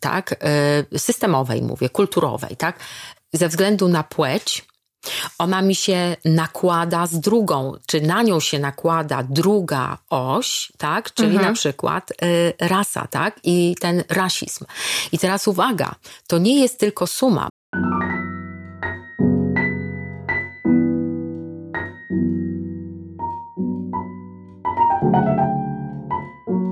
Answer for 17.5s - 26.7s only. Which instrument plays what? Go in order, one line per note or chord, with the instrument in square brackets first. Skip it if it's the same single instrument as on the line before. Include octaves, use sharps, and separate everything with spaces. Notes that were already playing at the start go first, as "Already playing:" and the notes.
[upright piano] F#2 E3 B3 F#6
E6
D6
A#6
B6
A#6
F#2 C#3 G3 B3
B6
B6
G2 E3 B3
A#6
F#2 E3 B3
A#5
G2 F#3 B3
B5
B5
A#5
G5
D2 C#3 F#3 G5
F#5
E5
G5
B5
F#3 A#3